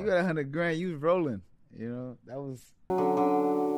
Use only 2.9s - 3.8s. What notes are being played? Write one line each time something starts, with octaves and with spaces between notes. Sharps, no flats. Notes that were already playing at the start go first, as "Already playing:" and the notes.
Already playing: F#3 C#4
D3
D3